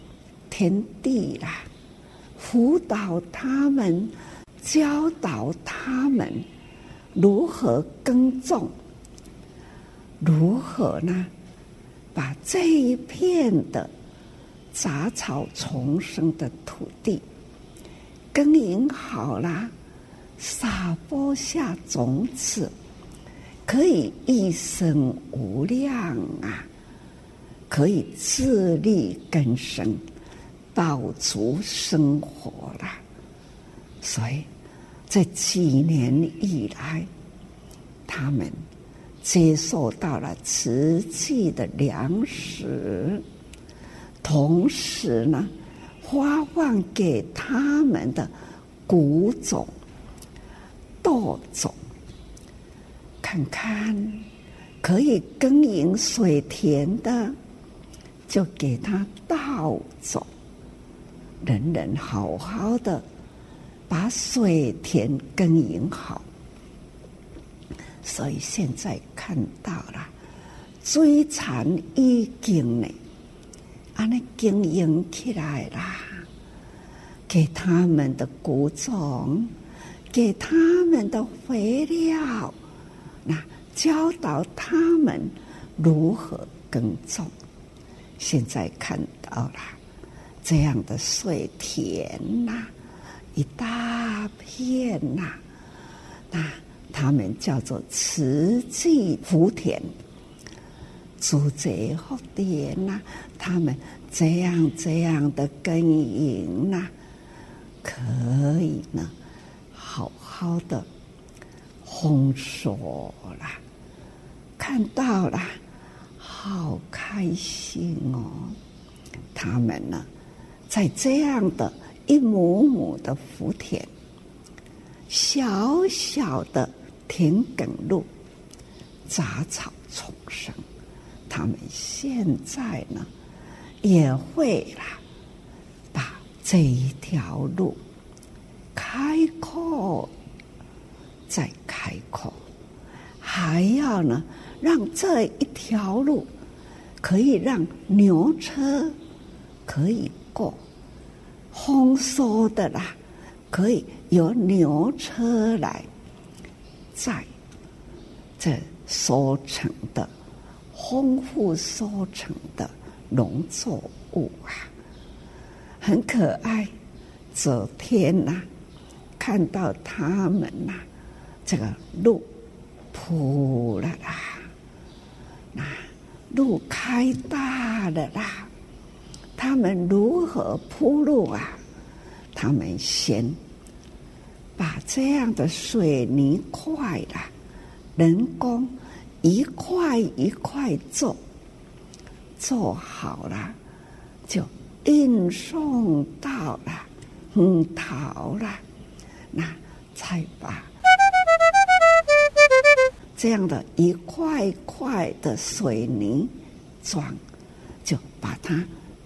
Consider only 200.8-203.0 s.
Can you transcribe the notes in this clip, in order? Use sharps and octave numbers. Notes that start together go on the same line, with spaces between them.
F#5
G5
F#5
E5
E5
G5
F#5
E5
D5
D5
C5
D5
C5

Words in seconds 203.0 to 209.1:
这样的一块块的水泥砖，就把它